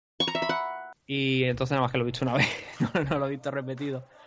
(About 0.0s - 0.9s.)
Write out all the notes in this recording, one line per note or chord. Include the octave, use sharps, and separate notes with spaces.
C#6
A#5
E5
B5
F#5